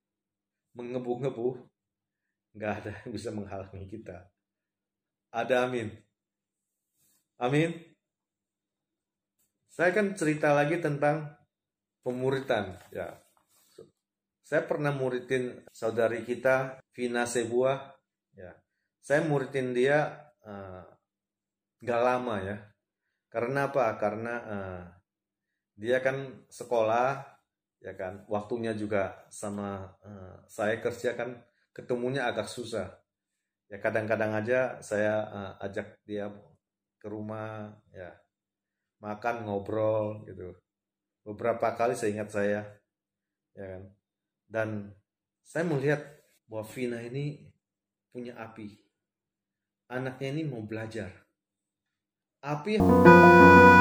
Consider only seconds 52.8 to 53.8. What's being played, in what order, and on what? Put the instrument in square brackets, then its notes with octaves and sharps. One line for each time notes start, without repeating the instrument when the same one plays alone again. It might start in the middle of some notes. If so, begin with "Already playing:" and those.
Already playing: [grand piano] F#2 F3 F4
B3
[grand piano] F3 [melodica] B4
[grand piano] F4
F#2
B3